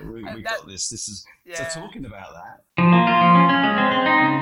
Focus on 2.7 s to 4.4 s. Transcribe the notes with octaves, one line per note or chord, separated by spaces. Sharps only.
F3
A#3
F4
F3
C#4
C#4
G#3
C4
C4
D#4
C#3